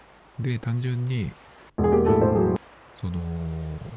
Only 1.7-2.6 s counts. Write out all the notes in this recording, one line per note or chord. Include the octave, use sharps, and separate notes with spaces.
E1
G#4
A#3 G4
A2 A4
A2 C5
F#3 G#4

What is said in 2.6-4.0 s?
その、